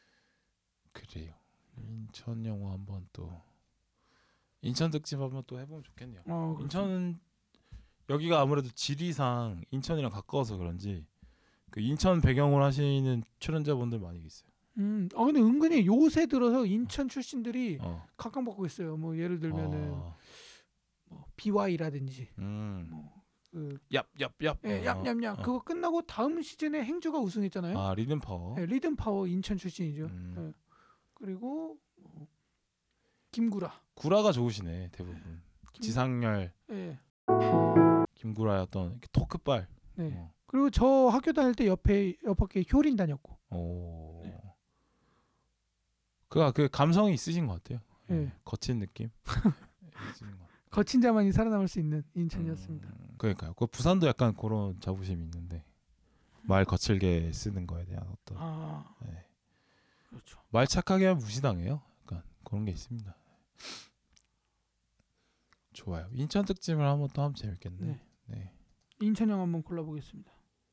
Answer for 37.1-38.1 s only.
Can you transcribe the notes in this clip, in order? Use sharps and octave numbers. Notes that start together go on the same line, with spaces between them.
A2 F#4
E3
E3 E4